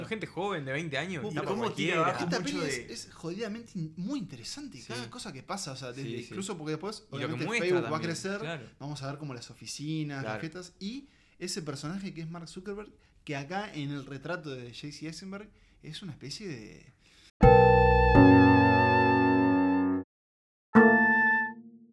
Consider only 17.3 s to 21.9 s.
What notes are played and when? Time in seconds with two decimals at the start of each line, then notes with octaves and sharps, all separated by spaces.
17.43 B1 A#4 B4 G5 A5
18.15 F#2 A#2
20.75 A3 A#3 A5